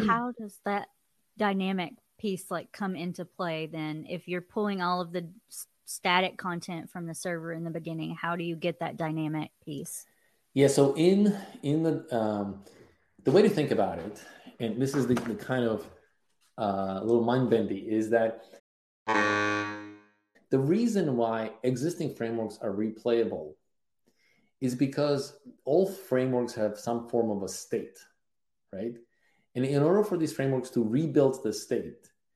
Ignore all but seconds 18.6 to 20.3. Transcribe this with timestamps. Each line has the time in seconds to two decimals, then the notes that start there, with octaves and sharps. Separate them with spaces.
19.08 A2
19.14 G#2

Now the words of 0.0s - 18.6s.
how does that dynamic piece like come into play then? If you're pulling all of the static content from the server in the beginning how do you get that dynamic piece? Yeah so in in the um the way to think about it and this is the, the kind of uh, little mind bendy is that